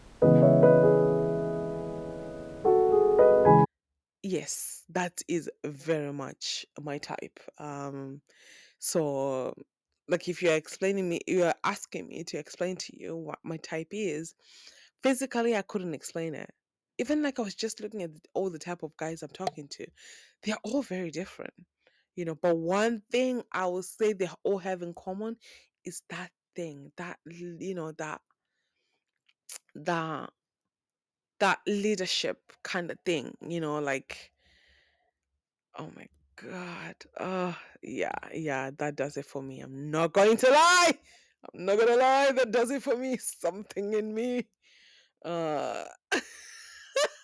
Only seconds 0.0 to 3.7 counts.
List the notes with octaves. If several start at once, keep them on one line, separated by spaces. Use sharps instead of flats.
C#3 E3 G#3 B3 B4 D#5
C#5 E5
B4 D#5
G#4
F#4 A4
G#4
B4 D#5
C#3 E3 G#3 G#5 B5